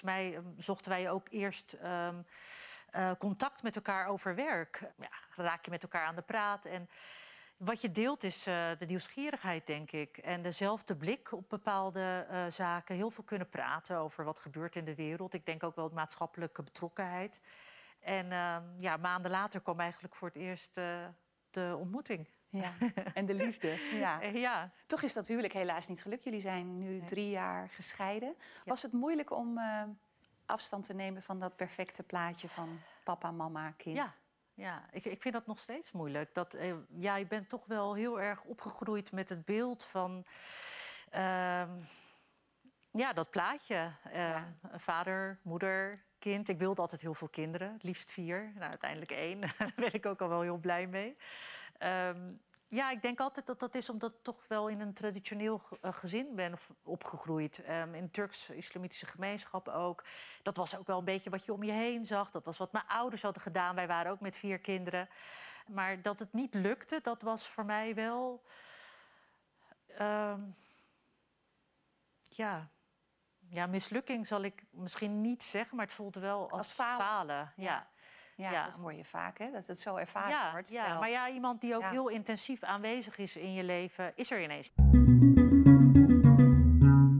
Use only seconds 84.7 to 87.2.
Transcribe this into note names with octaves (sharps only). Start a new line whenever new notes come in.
C#2
B3
B2 B3
C#4
E2 B3
C#4
C#3 C#4
B3
E2 C#4
B3
C#3 A#3
B3
D#2
C#3